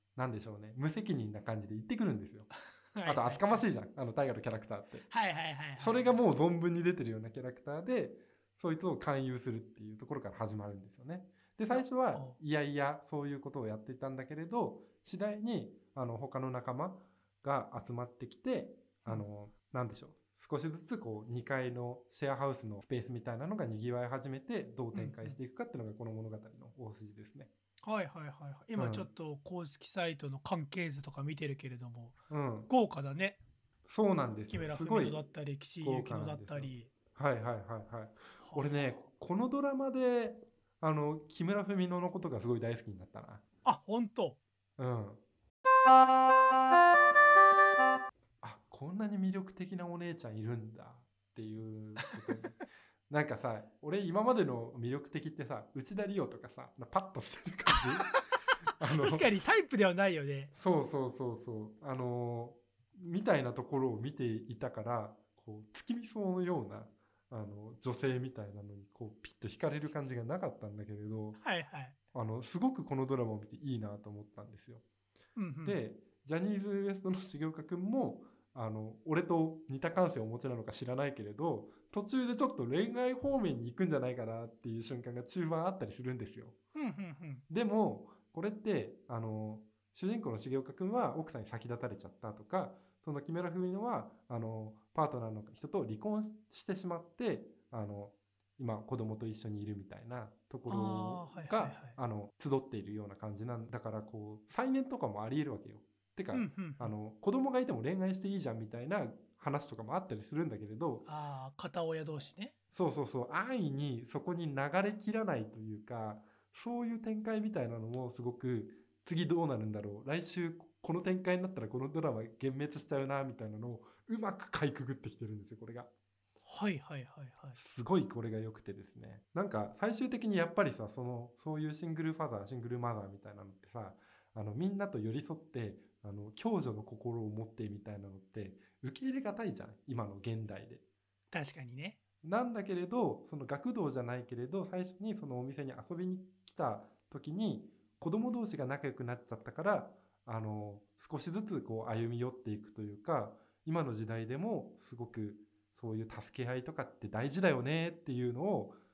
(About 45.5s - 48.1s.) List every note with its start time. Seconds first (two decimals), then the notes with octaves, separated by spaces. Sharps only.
45.65 C5
45.86 C4
46.07 C4
46.29 C5
46.51 C4
46.71 F4
46.93 D5
47.14 D5
47.36 G4
47.58 D5
47.78 C4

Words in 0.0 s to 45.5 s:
なんでしょうね無責任な感じで言ってくるんですよ。あと厚かましいじゃんあの大河のキャラクターって。はいはいはいはいそれがもう存分に出てるようなキャラクターでそいつを勧誘するっていうところから始まるんですよね。で最初はおいやいやそういうことをやっていたんだけれど次第にあの他の仲間が集まってきて あのなんでしょう少しずつこう2階のシェアハウスのスペースみたいなのがにぎわい始めてどう展開していくかっていうのがこの物語の大筋ですね。はいはいはいはい。うん。今ちょっと公式サイトの関係図とか見てるけれどもうん、豪華だね。そうなんです木村よすごいだったり岸井ゆきのだったりはいはいはい。はい俺ねこのドラマであの木村文乃のことがすごい大好きになったな。あ本当。うん。